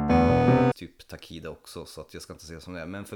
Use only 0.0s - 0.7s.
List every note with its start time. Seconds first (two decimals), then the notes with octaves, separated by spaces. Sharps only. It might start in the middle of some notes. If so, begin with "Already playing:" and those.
Already playing: D2
0.09 E2 B3
0.29 E1
0.48 C3